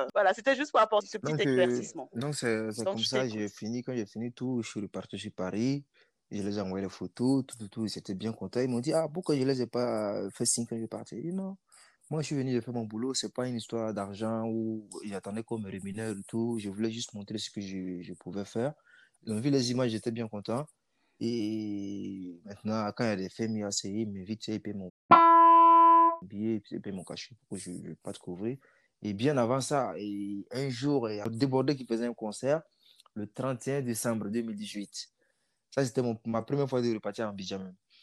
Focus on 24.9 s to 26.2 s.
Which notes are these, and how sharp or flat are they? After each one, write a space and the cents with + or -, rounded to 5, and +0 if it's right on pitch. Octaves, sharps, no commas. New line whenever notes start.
E4 +25